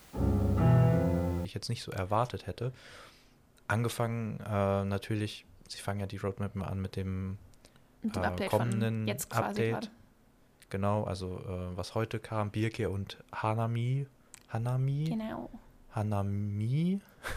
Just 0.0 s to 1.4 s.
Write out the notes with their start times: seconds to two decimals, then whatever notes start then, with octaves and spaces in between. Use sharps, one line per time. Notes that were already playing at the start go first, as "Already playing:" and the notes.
0.15 G1 C#2
0.57 B2 E3
0.91 F2